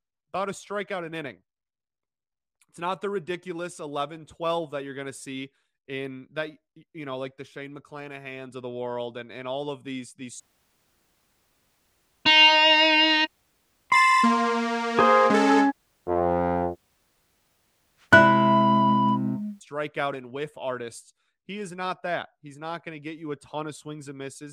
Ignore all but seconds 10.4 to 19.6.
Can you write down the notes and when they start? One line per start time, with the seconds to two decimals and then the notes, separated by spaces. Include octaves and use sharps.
12.26 D#4
13.92 B5 C6 A6 E7
14.23 A#3
14.99 G#4 C5
15.30 G#3 C#4 A4
16.07 F2
18.13 C3 G#3 E4 B5 F#6